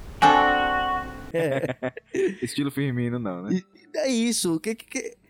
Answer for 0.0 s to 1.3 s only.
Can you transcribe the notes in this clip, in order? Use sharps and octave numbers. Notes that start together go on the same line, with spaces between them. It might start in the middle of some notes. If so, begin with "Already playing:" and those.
C4 D4 F#4 A4 G#5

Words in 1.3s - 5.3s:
Estilo Firmino não, né? é isso. Que, que,